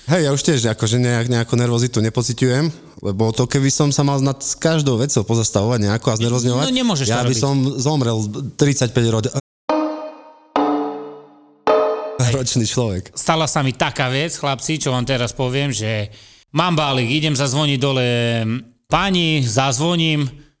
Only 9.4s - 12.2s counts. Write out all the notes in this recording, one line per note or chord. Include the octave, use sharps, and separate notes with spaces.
D#4
D3 G#3
A4 D#5